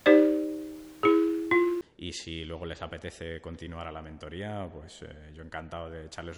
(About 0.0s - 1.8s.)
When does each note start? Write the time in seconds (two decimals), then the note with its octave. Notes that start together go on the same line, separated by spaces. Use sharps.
0.06 D#4 G4 C5 D5
1.03 E4 G#4
1.51 F4